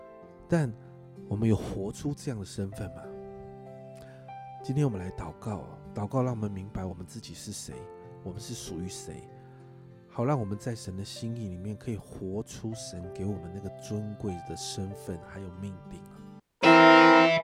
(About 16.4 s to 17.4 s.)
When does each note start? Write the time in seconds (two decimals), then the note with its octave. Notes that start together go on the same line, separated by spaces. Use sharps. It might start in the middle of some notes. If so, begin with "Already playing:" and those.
16.64 C4 E4 A#4 B4 E5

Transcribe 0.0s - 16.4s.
但我们有活出这样的身份吗？今天我们来祷告，祷告让我们明白我们自己是谁，我们是属于谁，好让我们在神的心意里面可以活出神给我们那个尊贵的身份还有命定！